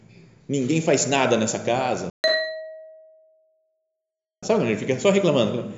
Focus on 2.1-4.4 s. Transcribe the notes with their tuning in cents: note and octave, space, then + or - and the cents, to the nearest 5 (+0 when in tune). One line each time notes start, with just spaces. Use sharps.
D#5 +35